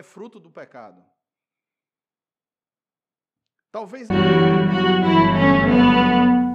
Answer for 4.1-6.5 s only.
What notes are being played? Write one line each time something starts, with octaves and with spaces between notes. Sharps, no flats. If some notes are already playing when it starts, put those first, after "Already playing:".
Already playing: G1 G2 E3 F#3 G3 F#4
F#3 F#4
G1 G2 E3 F#3 A3 E4
C#4
B3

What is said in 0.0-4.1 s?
fruto do pecado. Talvez